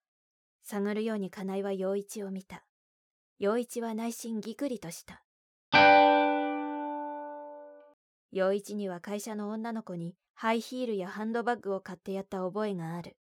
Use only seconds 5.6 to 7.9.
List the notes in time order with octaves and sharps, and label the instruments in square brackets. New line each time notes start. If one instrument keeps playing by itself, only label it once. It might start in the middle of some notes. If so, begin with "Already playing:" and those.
[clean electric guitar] D4 B4 G5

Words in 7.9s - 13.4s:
陽一には会社の女の子にハイヒールやハンドバッグを買ってやった覚えがある。